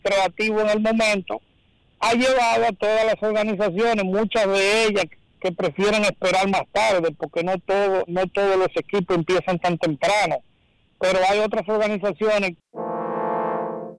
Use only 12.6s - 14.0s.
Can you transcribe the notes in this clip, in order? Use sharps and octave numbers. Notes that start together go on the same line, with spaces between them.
D2 E3 F3 A3 A#3